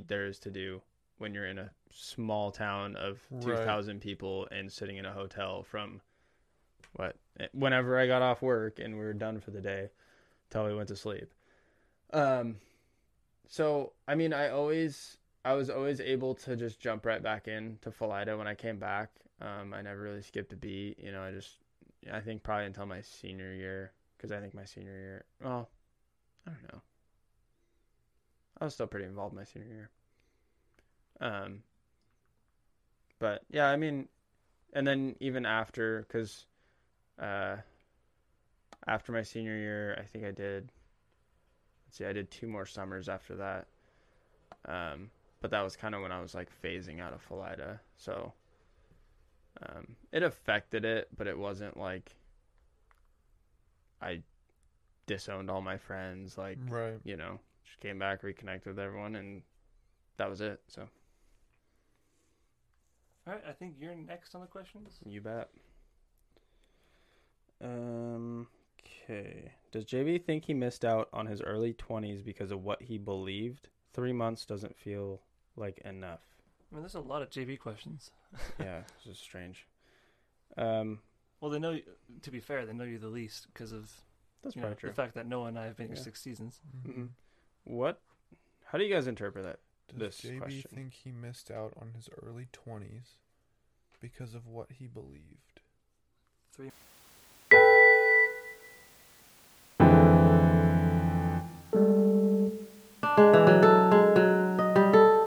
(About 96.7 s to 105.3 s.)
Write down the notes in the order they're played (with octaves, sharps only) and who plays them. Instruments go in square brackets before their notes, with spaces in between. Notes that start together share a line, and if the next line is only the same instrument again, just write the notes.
[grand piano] A4 B4 G5 [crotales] B6
[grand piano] F2 D3 E3 G#3
[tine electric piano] G3 G#3 A4
[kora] D4
G#3
E3
F#3
A4
G#3
F#3
D#5
G3
A4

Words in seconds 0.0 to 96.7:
there is to do when you're in a small town of Right. 2000 people and sitting in a hotel from what whenever I got off work and we were done for the day till we went to sleep um so I mean I always I was always able to just jump right back in to Philida when I came back um I never really skipped a beat you know I just I think probably until my senior year because I think my senior year. Well, I don't know. I was still pretty involved my senior year. Um, but yeah, I mean, and then even after, because uh, after my senior year, I think I did. Let's see, I did two more summers after that. Um, but that was kind of when I was like phasing out of Philida, so um, it affected it, but it wasn't like I disowned all my friends. Like Right. you know, just came back, reconnected with everyone, and that was it. So All right, I think you're next on the questions. you bet. Um. Okay. Does JB think he missed out on his early twenties because of what he believed? Three months doesn't feel like enough. I mean, there's a lot of JB questions. yeah, this is strange. Um, Well, they know. To be fair, they know you the least because of that's you know, true. the fact that Noah and I have been here six seasons. Mm-mm. What? How do you guys interpret that? Does This JB question. think he missed out on his early 20s because of what he believed? Three